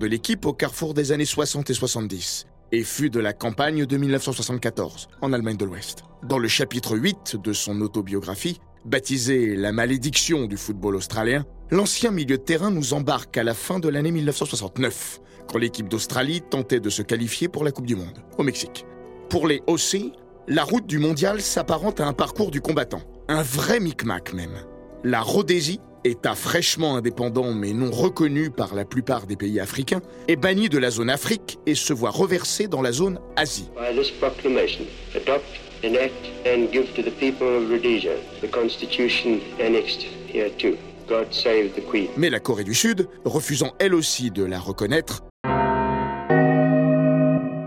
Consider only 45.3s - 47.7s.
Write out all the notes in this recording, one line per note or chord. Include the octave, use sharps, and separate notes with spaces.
C#2 C3
D#3 C4 F#4 D#5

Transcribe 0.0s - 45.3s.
de l'équipe au carrefour des années 60 et 70 et fut de la campagne de 1974 en Allemagne de l'Ouest. Dans le chapitre 8 de son autobiographie, Baptisé la malédiction du football australien, l'ancien milieu de terrain nous embarque à la fin de l'année 1969, quand l'équipe d'Australie tentait de se qualifier pour la Coupe du Monde, au Mexique. Pour les OC, la route du mondial s'apparente à un parcours du combattant, un vrai micmac même. La Rhodésie, État fraîchement indépendant mais non reconnu par la plupart des pays africains, est bannie de la zone Afrique et se voit reversée dans la zone Asie. Enact, the. Mais la Corée du Sud, refusant elle aussi de la reconnaître,